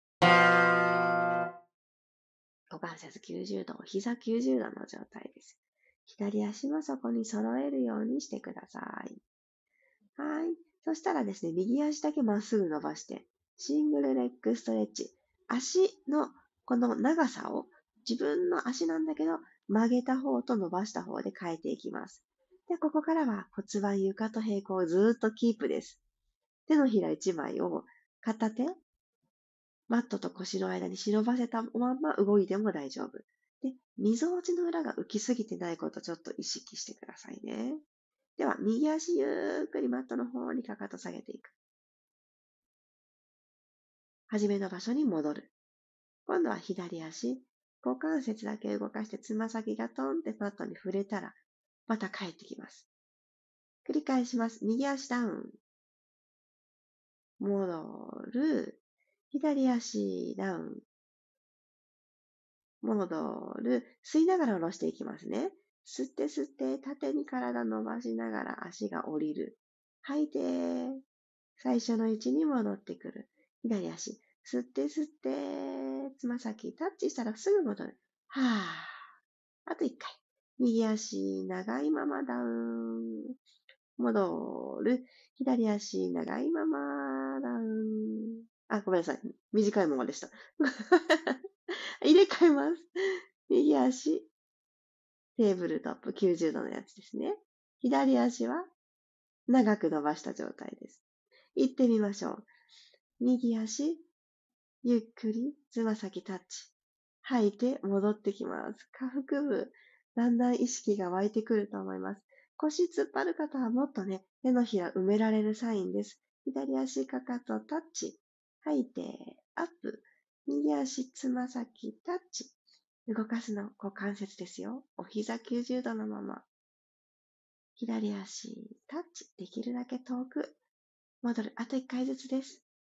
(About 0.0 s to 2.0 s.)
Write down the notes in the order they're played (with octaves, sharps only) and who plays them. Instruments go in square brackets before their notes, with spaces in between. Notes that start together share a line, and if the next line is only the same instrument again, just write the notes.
[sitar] B2 F3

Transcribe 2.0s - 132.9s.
股関節90度、膝90度の状態です。左足もそこに揃えるようにしてください。はい。そしたらですね、右足だけまっすぐ伸ばして、シングルレッグストレッチ。足のこの長さを自分の足なんだけど曲げた方と伸ばした方で変えていきます。で、ここからは骨盤床と平行をずっとキープです。手のひら1枚を 片手、マットと腰の間に忍ばせたまま動いても大丈夫。で、溝落ちの裏が浮きすぎてないことちょっと意識してくださいね。では、右足ゆっくりマットの方にかかと下げていく。はじめの場所に戻る。今度は左足、股関節だけ動かしてつま先がトンってマットに触れたら、また帰ってきます。繰り返します。右足ダウン。戻る。左足ダウン。戻る。吸いながら下ろしていきますね。吸って吸って縦に体伸ばしながら足が降りる。吐いて、最初の位置に戻ってくる。左足。吸って吸って、つま先タッチしたらすぐ戻る。はぁ。あと一回。右足長いままダウン。戻る。左足長いままダウン。あ、ごめんなさい。短いままでした。入れ替えます。右足。テーブルトップ90度のやつですね。左足は長く伸ばした状態です。行ってみましょう。右足。ゆっくりつま先タッチ。吐いて戻ってきます。下腹部。だんだん意識が湧いてくると思います。腰突っ張る方はもっとね、手のひら埋められるサインです。左足かかとタッチ。吐いて、アップ。右足、つま先、タッチ。動かすの股関節ですよ。お膝90度のまま。左足、タッチ。できるだけ遠く。戻る。あと1回ずつです。